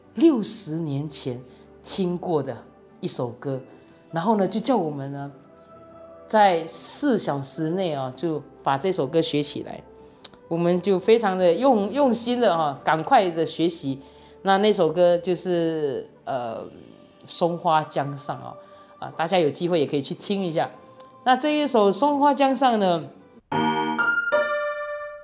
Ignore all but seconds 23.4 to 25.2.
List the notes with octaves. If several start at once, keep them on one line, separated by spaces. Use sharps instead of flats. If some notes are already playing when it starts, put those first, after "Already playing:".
D#2
F6
D5